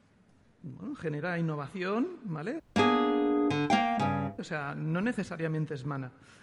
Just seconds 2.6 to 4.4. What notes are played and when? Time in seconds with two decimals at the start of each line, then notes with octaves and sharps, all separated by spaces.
2.76 A#3 B3 D4 G#4
3.50 D3
3.70 A#3 F5 G5
3.99 G2 C#3